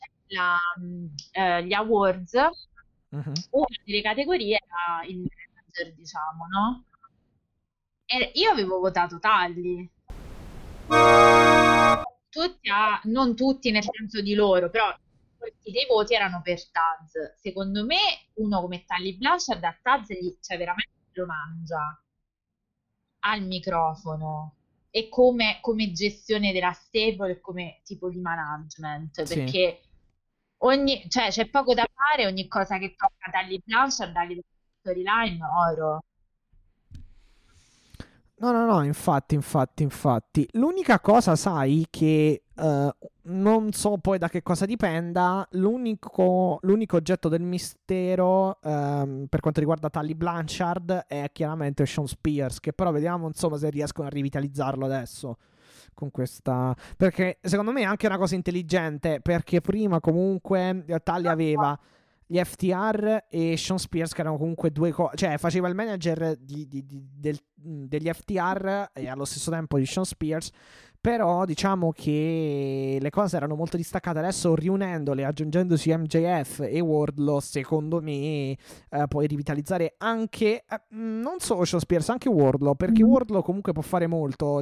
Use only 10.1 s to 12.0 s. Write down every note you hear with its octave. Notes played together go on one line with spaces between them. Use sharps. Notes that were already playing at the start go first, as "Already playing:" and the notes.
A#2 A#3 D#4 C#6 D#6